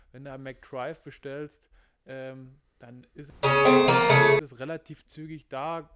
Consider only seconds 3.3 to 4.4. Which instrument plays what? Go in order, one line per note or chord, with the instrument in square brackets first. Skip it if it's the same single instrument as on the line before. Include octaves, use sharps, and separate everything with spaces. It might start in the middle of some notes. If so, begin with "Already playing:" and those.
[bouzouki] C#3 C#4
A3 C4
F3 A#3
C#3 A3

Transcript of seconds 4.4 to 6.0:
es relativ zügig da,